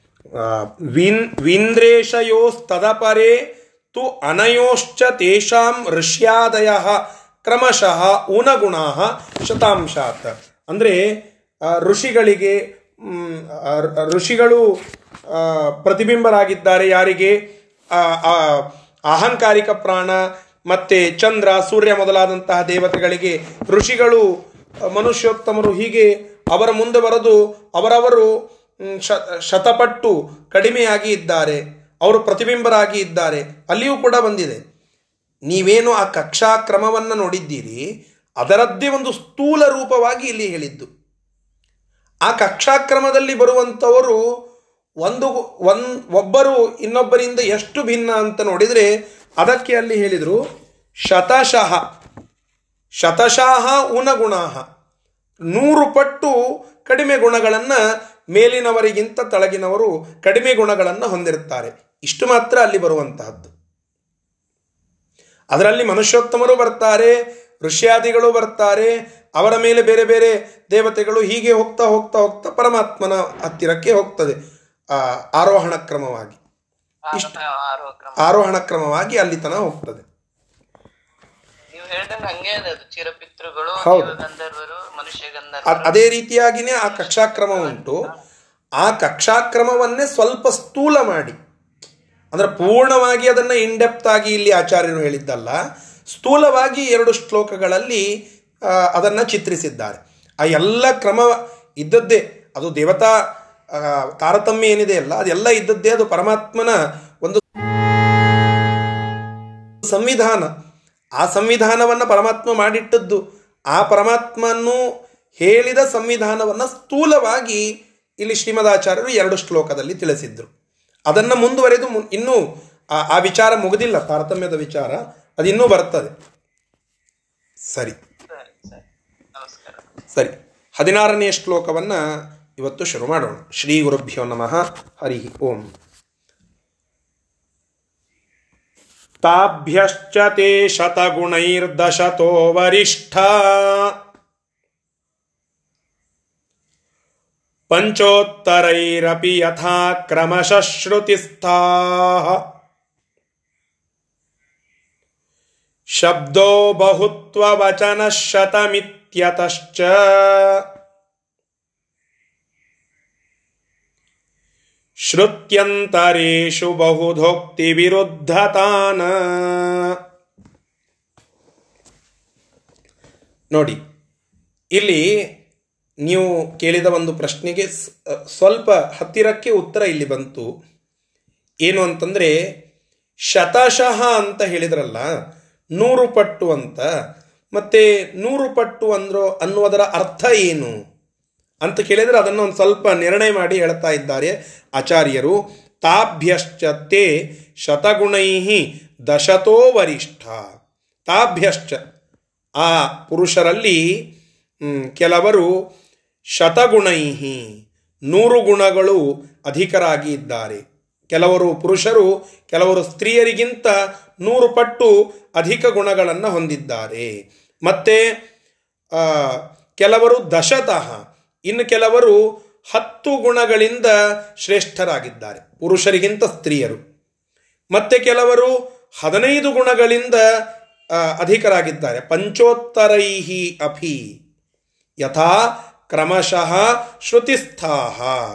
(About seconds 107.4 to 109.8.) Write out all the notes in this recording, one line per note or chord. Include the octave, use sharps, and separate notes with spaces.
A2 G#4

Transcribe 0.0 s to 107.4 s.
ವಿನ್ ವಿಂದ್ರೇಶಯೋಸ್ತದಪರೇ ತು ಅನಯೋಶ್ಚ ತೇಷಾಂ ಋಷ್ಯಾದಯ ಕ್ರಮಶಃ ಊನಗುಣ ಶತಾಂಶಾತ್. ಅಂದರೆ ಋಷಿಗಳಿಗೆ ಋಷಿಗಳು ಪ್ರತಿಬಿಂಬರಾಗಿದ್ದಾರೆ. ಯಾರಿಗೆ? ಅಹಂಕಾರಿಕ ಪ್ರಾಣ ಮತ್ತೆ ಚಂದ್ರ, ಸೂರ್ಯ ಮೊದಲಾದಂತಹ ದೇವತೆಗಳಿಗೆ ಋಷಿಗಳು, ಮನುಷ್ಯೋತ್ತಮರು ಹೀಗೆ ಅವರ ಮುಂದೆ ಬರೆದು ಅವರವರು ಶತಪಟ್ಟು ಕಡಿಮೆಯಾಗಿ ಇದ್ದಾರೆ. ಅವರು ಪ್ರತಿಬಿಂಬರಾಗಿ ಇದ್ದಾರೆ. ಅಲ್ಲಿಯೂ ಕೂಡ ಬಂದಿದೆ. ನೀವೇನು ಆ ಕಕ್ಷಾ ಕ್ರಮವನ್ನು ನೋಡಿದ್ದೀರಿ? ಅದರದ್ದೇ ಒಂದು ಸ್ಥೂಲ ರೂಪವಾಗಿ ಇಲ್ಲಿ ಹೇಳಿದ್ದು. ಆ ಕಕ್ಷಾಕ್ರಮದಲ್ಲಿ ಬರುವಂಥವರು ಒಂದು, ಒನ್, ಒಬ್ಬರು ಇನ್ನೊಬ್ಬರಿಂದ ಎಷ್ಟು ಭಿನ್ನ ಅಂತ ನೋಡಿದರೆ ಅದಕ್ಕೆ ಅಲ್ಲಿ ಹೇಳಿದರು, ಶತಶಃ ಶತಶಃ ಊನಗುಣಾಹ ನೂರು ಪಟ್ಟು ಕಡಿಮೆ ಗುಣಗಳನ್ನು ಮೇಲಿನವರಿಗಿಂತ ತಳಗಿನವರು ಕಡಿಮೆ ಗುಣಗಳನ್ನು ಹೊಂದಿರುತ್ತಾರೆ. ಇಷ್ಟು ಮಾತ್ರ ಅಲ್ಲಿ ಬರುವಂತಹದ್ದು. ಅದರಲ್ಲಿ ಮನುಷ್ಯೋತ್ತಮರು ಬರ್ತಾರೆ, ಋಷ್ಯಾದಿಗಳು ಬರ್ತಾರೆ, ಅವರ ಮೇಲೆ ಬೇರೆ ಬೇರೆ ದೇವತೆಗಳು ಹೀಗೆ ಹೋಗ್ತಾ ಹೋಗ್ತಾ ಹೋಗ್ತಾ ಪರಮಾತ್ಮನ ಹತ್ತಿರಕ್ಕೆ ಹೋಗ್ತದೆ ಆರೋಹಣ ಕ್ರಮವಾಗಿ. ಆರೋಹಣ ಕ್ರಮವಾಗಿ ಅಲ್ಲಿ ತನಕ ಹೋಗ್ತದೆ. ಅದ. ಹೌದು. ರೀತಿಯಾಗಿನೇ ಆ ಕಕ್ಷಾಕ್ರಮ ಉಂಟು. ಆ ಕಕ್ಷಾಕ್ರಮವನ್ನೇ ಸ್ವಲ್ಪ ಸ್ಥೂಲ ಮಾಡಿ. ಅಂದ್ರೆ ಪೂರ್ಣವಾಗಿ ಅದನ್ನ ಇನ್ಡೆಪ್ತ್ ಆಗಿ ಇಲ್ಲಿ ಆಚಾರ್ಯರು ಹೇಳಿದ್ದಲ್ಲ ಸ್ಥೂಲವಾಗಿ ಎರಡು ಶ್ಲೋಕಗಳಲ್ಲಿ ಅದನ್ನ ಚಿತ್ರಿಸಿದ್ದಾರೆ. ಆ ಎಲ್ಲ ಕ್ರಮ ಇದ್ದದ್ದೇ ಅದು ದೇವತಾ ತಾರತಮ್ಯ ಏನಿದೆ ಅಲ್ಲ, ಅದೆಲ್ಲ ಇದ್ದದ್ದೇ ಅದು ಪರಮಾತ್ಮನ ಒಂದು